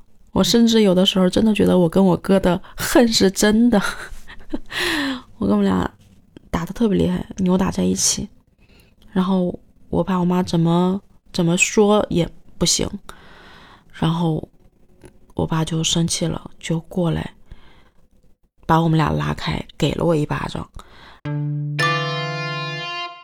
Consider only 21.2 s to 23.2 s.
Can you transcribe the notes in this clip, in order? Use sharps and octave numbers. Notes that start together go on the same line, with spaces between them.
D3
E3 F4 D6 A6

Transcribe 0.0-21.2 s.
我甚至有的时候真的觉得我跟我哥的恨是真的。我跟我们俩打的特别厉害，扭打在一起，然后我爸我妈怎么怎么说也不行。然后我爸就生气了，就过来把我们俩拉开，给了我一巴掌，